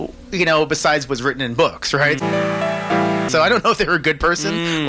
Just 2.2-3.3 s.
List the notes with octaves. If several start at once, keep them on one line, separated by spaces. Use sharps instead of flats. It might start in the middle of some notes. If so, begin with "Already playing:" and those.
Already playing: A2 E3 G3 G#5
D5
E5
A2 E3 G3 F5